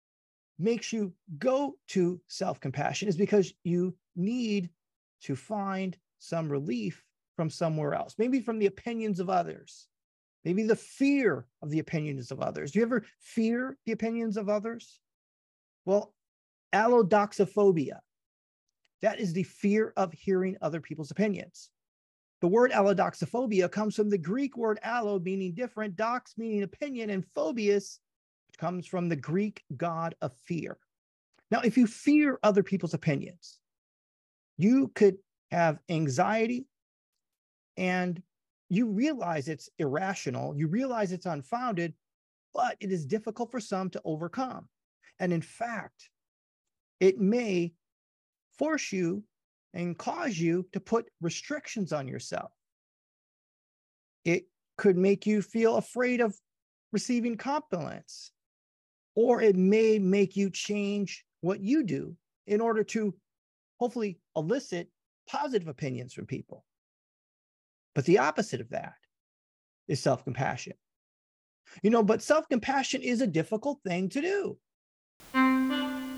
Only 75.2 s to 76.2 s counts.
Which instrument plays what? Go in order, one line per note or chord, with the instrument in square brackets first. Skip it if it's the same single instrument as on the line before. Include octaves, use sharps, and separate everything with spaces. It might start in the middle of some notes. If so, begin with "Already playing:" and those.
[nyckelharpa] C4
D4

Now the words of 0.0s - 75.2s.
makes you go to self compassion is because you need to find some relief from somewhere else, maybe from the opinions of others, maybe the fear of the opinions of others. Do you ever fear the opinions of others? Well, allodoxaphobia, that is the fear of hearing other people's opinions. The word allodoxaphobia comes from the Greek word allo, meaning different, dox meaning opinion, and phobius comes from the Greek god of fear. Now, if you fear other people's opinions, you could have anxiety and you realize it's irrational, you realize it's unfounded, but it is difficult for some to overcome. And in fact, it may force you and cause you to put restrictions on yourself. It could make you feel afraid of receiving compliments, or it may make you change what you do in order to hopefully elicit positive opinions from people. But the opposite of that is self compassion. You know, but self compassion is a difficult thing to do.